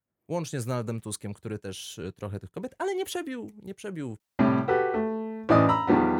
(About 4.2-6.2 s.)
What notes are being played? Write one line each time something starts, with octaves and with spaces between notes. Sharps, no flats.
A2 C3 G3
F#4 G4 A4 B4
A3
A1 F#2 E3 D5 D#5 D#6
A#5 B5 E6
E2 D#3 F3 G3 B3